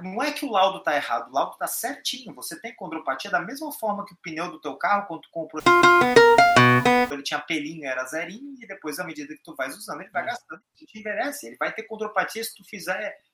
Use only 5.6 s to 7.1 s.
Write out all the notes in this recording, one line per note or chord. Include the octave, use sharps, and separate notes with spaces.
F4
F4
B3
A#4
F5
B2
B3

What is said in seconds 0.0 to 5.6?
Não é que o laudo está errado, o laudo está certinho. Você tem condropatia da mesma forma que o pneu do teu carro, quando tu comprou